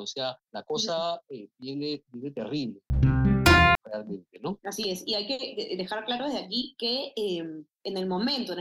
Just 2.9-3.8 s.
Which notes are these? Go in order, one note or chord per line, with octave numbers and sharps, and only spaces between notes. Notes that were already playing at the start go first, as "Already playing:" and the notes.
Already playing: C2
C3
G3
E2 F4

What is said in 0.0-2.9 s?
O sea, la cosa eh, viene terrible.